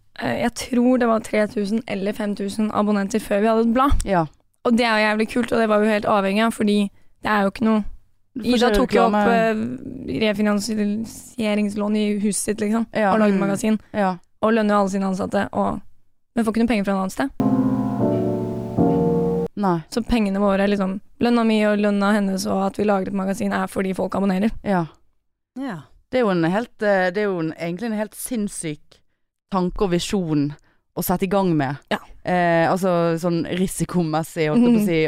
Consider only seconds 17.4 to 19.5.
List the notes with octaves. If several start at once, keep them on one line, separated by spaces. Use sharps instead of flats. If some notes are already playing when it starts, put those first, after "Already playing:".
Already playing: C#2 B2 G#3 C4
A#2 F#3 A3 D4
D#2 C#3 F3 A#3 C#4